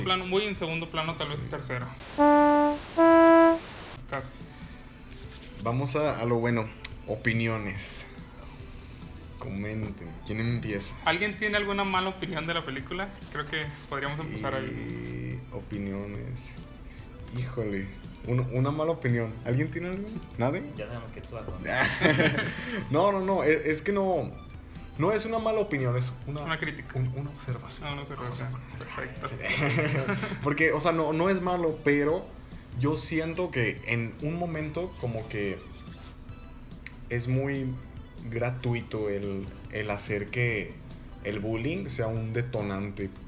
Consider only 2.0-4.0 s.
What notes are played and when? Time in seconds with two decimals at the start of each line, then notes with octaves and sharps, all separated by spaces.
2.19 D4
2.98 E4